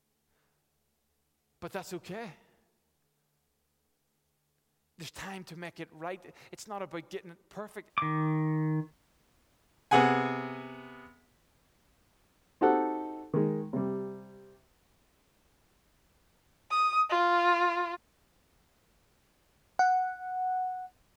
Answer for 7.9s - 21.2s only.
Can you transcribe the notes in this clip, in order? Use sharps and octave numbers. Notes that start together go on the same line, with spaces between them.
D#3 D6
C3 B3 G#4 F#5 G#5
C4 D#4 F#4 G4 A4 F#5
D#3 G#3
C3 G3
D#6
F4
F#5